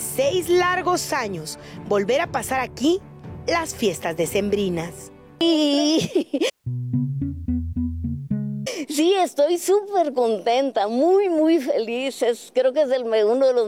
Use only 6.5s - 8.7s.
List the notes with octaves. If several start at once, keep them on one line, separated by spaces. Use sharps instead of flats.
B2
C#3 B3
E2 C#4
E2 B3
E2 B3
C#3 A#3
C#3 G#3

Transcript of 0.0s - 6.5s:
seis largos años volver a pasar aquí las fiestas decembrinas. Sí,